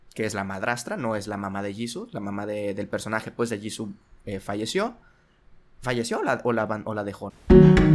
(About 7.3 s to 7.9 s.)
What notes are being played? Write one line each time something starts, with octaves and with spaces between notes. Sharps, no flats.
D#3 F#3
D#3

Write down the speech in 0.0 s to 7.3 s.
que es la madrastra, no es la mamá de Jisoo, la mamá del personaje pues de Jisoo eh, falleció. ¿Falleció o la, o, la, dejó?